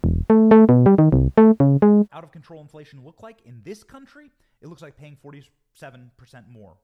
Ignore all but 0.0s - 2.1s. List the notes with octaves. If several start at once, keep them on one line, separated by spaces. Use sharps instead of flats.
E1
A3
A3
B2
G3
D#3
C2
A3
C#3
G#3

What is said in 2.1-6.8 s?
out of control inflation look like in this country? It looks like paying 47% more